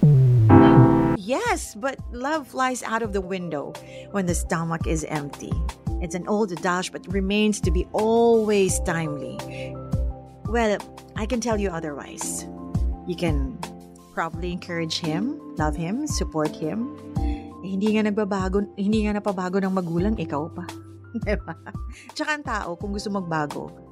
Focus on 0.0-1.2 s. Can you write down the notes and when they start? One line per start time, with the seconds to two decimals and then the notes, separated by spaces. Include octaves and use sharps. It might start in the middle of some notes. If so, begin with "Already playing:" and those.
0.03 D3
0.14 C3
0.26 B2
0.38 A2
0.49 D2 G2 C3 E3
0.77 B2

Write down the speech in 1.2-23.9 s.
Yes, but love flies out of the window when the stomach is empty. It's an old adage but remains to be always timely. Well, I can tell you otherwise. You can probably encourage him, love him, support him. Eh, hindi nga nagbabago, hindi nga napabago ng magulang, ikaw pa. Diba? Tsaka ang tao, kung gusto magbago,